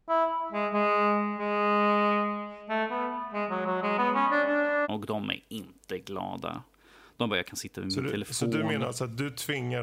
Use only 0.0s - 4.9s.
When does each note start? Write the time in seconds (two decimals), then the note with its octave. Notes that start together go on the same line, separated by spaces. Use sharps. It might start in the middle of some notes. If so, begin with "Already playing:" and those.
0.09 E4
0.52 G#3
0.74 G#3
1.39 G#3
2.69 A3
2.91 B3
3.34 G#3
3.50 F#3
3.67 F#3
3.83 G#3
3.98 B3
4.15 C#4
4.31 D4
4.48 D4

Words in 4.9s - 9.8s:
Och de är inte glada. De bara, jag kan sitta vid min du, telefon. Så du menar alltså att du tvingar